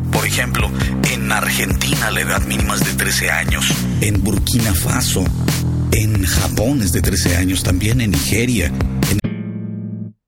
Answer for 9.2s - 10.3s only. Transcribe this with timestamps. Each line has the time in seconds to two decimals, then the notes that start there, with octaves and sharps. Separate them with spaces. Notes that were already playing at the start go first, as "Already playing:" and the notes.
9.24 A2 F3 G3 G#3